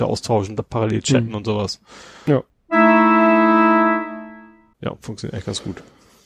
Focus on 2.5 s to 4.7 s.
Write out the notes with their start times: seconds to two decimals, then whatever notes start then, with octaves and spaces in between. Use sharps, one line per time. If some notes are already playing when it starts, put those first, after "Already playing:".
2.72 A3 D#4 E4 E5